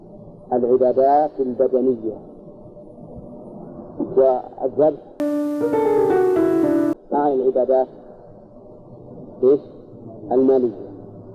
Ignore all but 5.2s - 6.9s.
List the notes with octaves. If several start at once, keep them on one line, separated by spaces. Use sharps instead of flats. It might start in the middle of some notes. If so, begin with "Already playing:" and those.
Already playing: D4
A#4
A4
G#4
G4
F#4
E4
D4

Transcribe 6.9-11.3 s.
أعلى العبادات إيش؟ المالية.